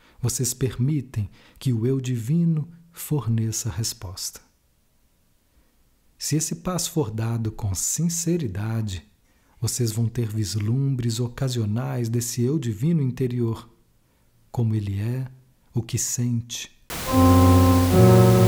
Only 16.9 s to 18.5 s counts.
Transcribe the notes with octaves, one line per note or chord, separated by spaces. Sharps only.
F#2 C4
A#2 F#3